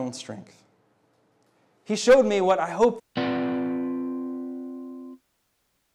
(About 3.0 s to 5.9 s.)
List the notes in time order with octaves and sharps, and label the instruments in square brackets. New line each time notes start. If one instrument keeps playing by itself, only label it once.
[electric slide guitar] C4 F4 B4 D5 F#5